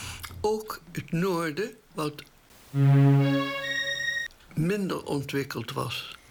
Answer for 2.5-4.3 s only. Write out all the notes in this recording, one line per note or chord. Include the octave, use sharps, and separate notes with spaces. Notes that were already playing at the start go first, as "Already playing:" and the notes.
C#3
C#5
A#6